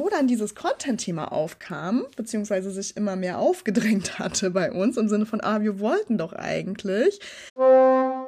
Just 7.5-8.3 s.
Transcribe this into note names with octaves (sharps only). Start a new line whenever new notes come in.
C4